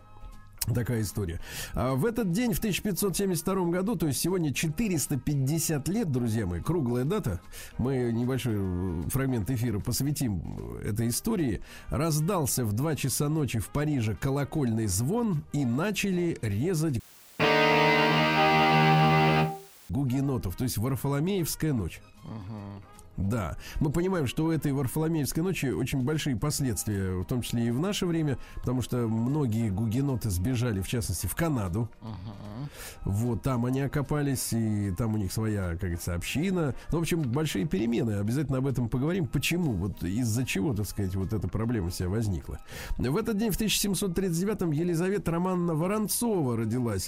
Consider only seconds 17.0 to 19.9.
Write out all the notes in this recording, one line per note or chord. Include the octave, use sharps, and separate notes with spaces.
D#2 D3 D#4
G4